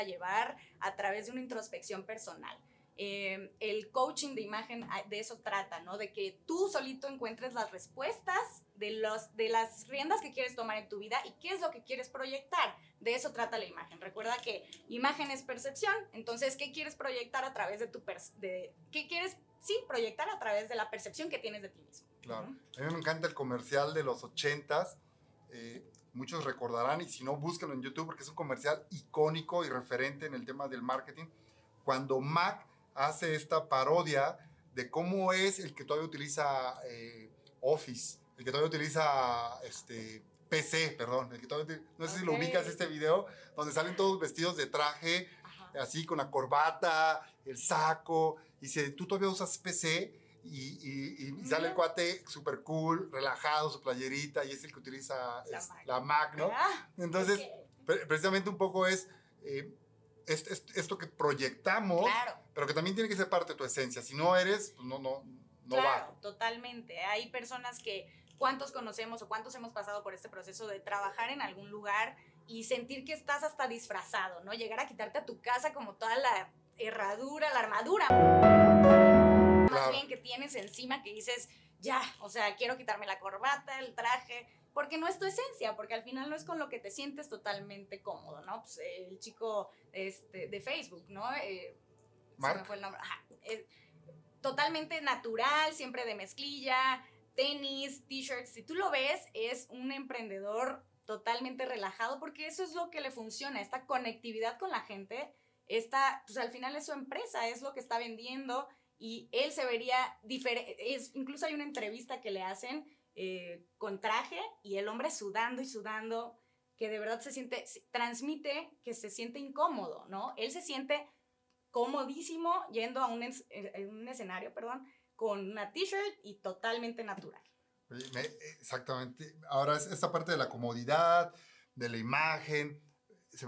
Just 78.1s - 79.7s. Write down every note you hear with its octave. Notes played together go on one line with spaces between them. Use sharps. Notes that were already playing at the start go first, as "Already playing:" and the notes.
Already playing: F#2 B3 F#5
E3
G#2 E5
G#2
C#5
F#3 E5
E2
F#3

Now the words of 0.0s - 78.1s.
llevar a través de una introspección personal. Eh, el coaching de imagen ah, de eso trata, ¿no? De que tú solito encuentres las respuestas de, los, de las riendas que quieres tomar en tu vida y qué es lo que quieres proyectar. De eso trata la imagen. Recuerda que imagen es percepción, entonces, ¿qué quieres proyectar a través de tu... de, ¿Qué quieres, sí, proyectar a través de la percepción que tienes de ti mismo? Claro. A mí me encanta el comercial de los ochentas. Eh, muchos recordarán, y si no, búsquenlo en YouTube porque es un comercial icónico y referente en el tema del marketing. Cuando Mac hace esta parodia de cómo es el que todavía utiliza eh, Office, el que todavía utiliza este, PC, perdón, el que todavía, no sé si lo ubicas este video, donde salen todos vestidos de traje, así con la corbata, el saco, y si tú todavía usas PC, y, sale el cuate súper cool, relajado, su playerita, y es el que utiliza la, Mac. ¿no? Ah, Entonces, precisamente un poco es... Eh, esto que proyectamos, pero que también tiene que ser parte de tu esencia. Si no eres, pues no, no, no claro, totalmente. Hay personas que, ¿cuántos conocemos o cuántos hemos pasado por este proceso de trabajar en algún lugar y sentir que estás hasta disfrazado, ¿no? Llegar a quitarte a tu casa como toda la herradura, la armadura